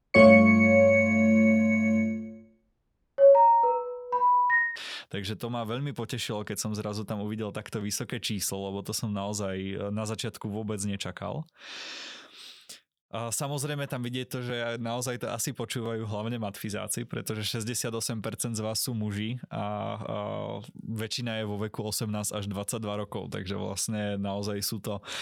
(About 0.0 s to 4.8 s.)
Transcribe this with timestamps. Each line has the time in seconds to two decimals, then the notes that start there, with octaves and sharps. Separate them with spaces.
0.14 G2 A3 F4 C#5 C#7
3.18 C#5
3.35 A#5
3.63 B4
4.12 B5
4.50 A#6